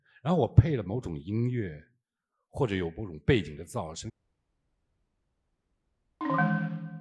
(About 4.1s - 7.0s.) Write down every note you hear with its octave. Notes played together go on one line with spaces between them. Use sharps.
D#3 E3 G#3 C#4 D#4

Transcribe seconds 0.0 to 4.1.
然后我配了某种音乐，或者有某种背景的噪声。